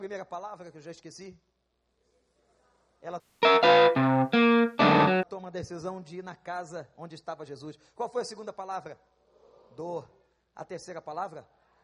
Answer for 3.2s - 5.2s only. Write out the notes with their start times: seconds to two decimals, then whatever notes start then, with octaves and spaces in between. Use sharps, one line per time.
3.43 A#4 E5
3.63 F4 B4 F5
3.96 C3
4.33 A#3
4.79 F#2 D3 D#3 G#3 A3 D4
5.07 F#3